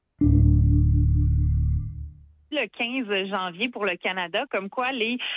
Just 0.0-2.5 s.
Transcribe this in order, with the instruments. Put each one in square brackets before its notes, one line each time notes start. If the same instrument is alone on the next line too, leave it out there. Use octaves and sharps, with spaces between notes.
[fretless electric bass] D1 D4